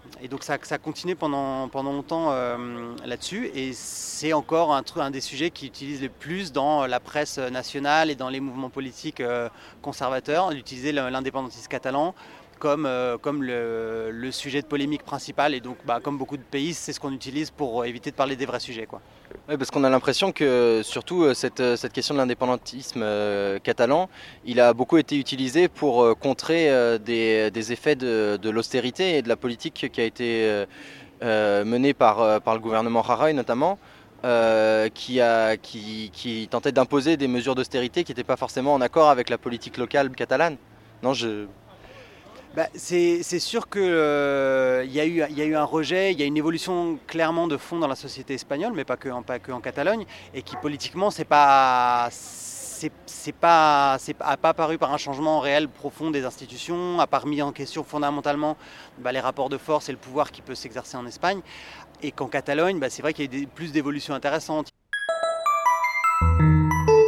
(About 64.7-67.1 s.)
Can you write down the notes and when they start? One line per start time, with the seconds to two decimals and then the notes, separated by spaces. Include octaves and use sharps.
64.93 G#6
65.09 E5
65.23 E5
65.46 D6
65.66 B5
65.84 C7
66.04 E6
66.22 E2
66.40 D#3
66.71 B5
66.88 A4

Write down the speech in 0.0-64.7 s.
Et donc ça, ça a continué pendant, longtemps euh, là-dessus. Et c'est encore un, un, des sujets qui utilise le plus dans la presse nationale et dans les mouvements politiques euh, conservateurs, d'utiliser l'indépendantisme catalan comme, euh, comme le, sujet de polémique principal. Et donc, bah, comme beaucoup de pays, c'est ce qu'on utilise pour éviter de parler des vrais sujets. Quoi. Oui, parce qu'on a l'impression que surtout cette, cette question de l'indépendantisme euh, catalan, il a beaucoup été utilisé pour euh, contrer euh, des, des, effets de, de l'austérité et de la politique qui a été euh, menée par, par le gouvernement Rajoy notamment. Euh, qui, a, qui, qui tentait d'imposer des mesures d'austérité qui n'étaient pas forcément en accord avec la politique locale catalane. Non, je, bah, c'est sûr qu'il euh, y, a eu un rejet, il y a une évolution clairement de fond dans la société espagnole, mais pas que, en Catalogne, et qui politiquement, c'est pas pas par un changement réel profond des institutions, a pas remis en question fondamentalement bah, les rapports de force et le pouvoir qui peut s'exercer en Espagne. Et qu'en Catalogne, bah, c'est vrai qu'il y a eu plus d'évolutions intéressantes.